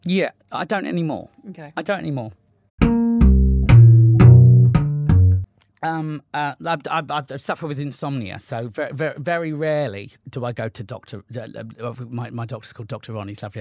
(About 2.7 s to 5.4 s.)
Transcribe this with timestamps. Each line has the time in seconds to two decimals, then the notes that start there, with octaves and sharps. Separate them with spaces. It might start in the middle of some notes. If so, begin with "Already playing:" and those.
2.82 A#3
3.21 C2
3.69 A#2 E4
4.20 F#2 B2
4.75 D3
5.09 F#2